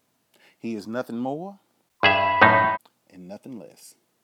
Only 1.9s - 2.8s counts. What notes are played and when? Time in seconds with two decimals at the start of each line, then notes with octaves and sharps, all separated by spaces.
2.03 G2 G#4 E5 B5
2.42 F#2 A2 D#4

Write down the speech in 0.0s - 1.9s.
He is nothing more